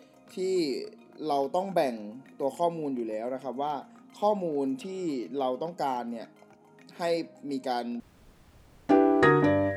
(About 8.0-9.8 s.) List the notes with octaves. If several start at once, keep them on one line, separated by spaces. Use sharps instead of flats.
D4 E4 G4 B4
D3 F#4 A#4 D#6 G#6 A#6
G2 D5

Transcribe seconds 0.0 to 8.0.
ที่เราต้องแบ่งตัวข้อมูลอยู่แล้วนะครับว่าข้อมูลที่เราต้องการเนี่ยให้มีการ